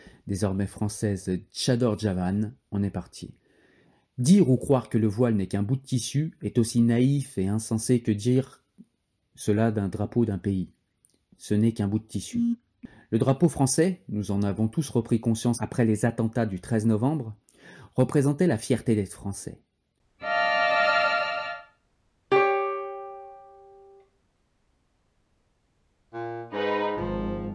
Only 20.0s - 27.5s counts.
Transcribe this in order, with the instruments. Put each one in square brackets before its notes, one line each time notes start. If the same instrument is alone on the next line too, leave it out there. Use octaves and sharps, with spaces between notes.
[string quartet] D5 D#5 F5 A5 E6 F6
[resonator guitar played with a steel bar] G4 C#5
[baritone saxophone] A#2
[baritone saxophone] G#2 [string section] D#4 B4
[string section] G#1 [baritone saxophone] F3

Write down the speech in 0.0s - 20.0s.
désormais française, Chador Javan. On est parti. Dire ou croire que le voile n'est qu'un bout de tissu est aussi naïf et insensé que dire cela d'un drapeau d'un pays. Ce n'est qu'un bout de tissu. Le drapeau français, nous en avons tous repris conscience après les attentats du 13 novembre, représentait la fierté d'être français.